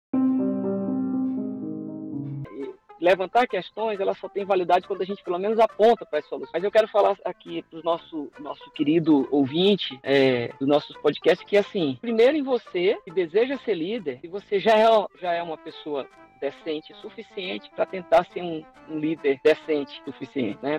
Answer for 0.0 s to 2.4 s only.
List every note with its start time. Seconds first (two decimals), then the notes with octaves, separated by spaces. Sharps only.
0.13 C4
0.39 G3
0.64 G3
0.88 C4
1.13 C4
1.37 G#3
1.62 D#3
1.87 D#4
2.12 C#3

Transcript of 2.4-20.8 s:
E, levantar questões, ela só tem validade quando a gente pelo menos aponta para as soluções. Mas eu quero falar aqui para o nosso, nosso querido ouvinte é, do nosso podcast que assim, primeiro em você, que deseja ser líder, e você já é, já é uma pessoa decente suficiente para tentar ser um, um, líder decente suficiente, né?